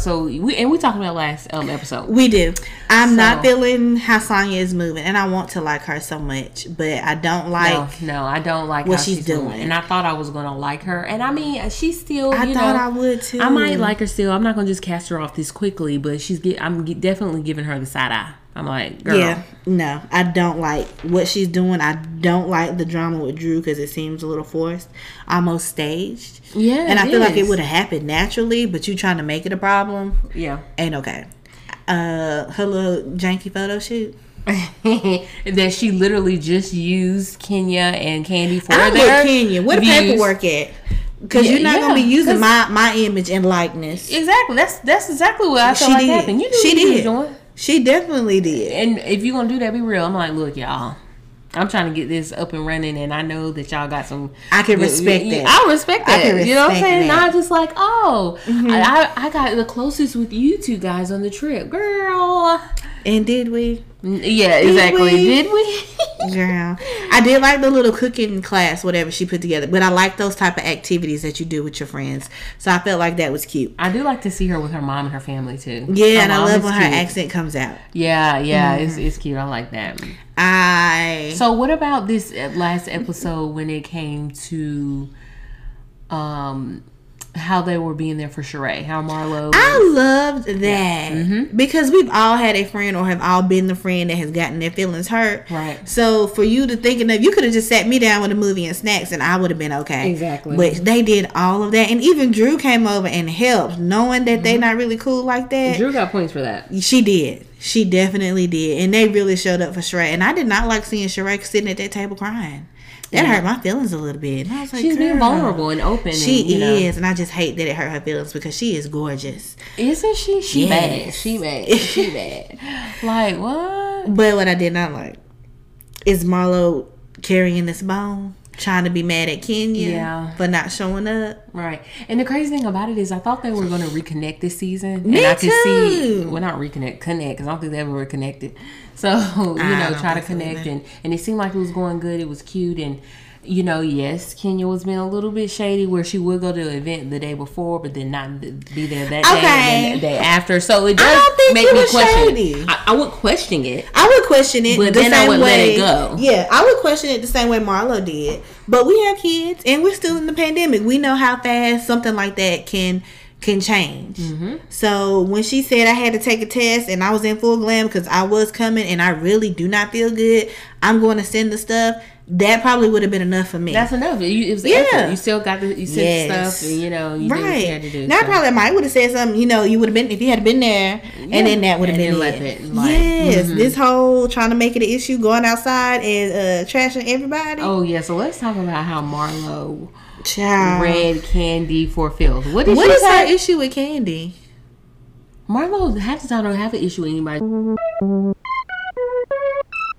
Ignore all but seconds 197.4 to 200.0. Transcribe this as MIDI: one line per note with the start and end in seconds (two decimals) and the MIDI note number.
197.41 197.76 57
197.77 197.99 76
198.01 198.32 55
198.45 198.62 84
198.69 198.90 78
198.97 199.24 71
199.31 199.61 73
199.73 199.91 88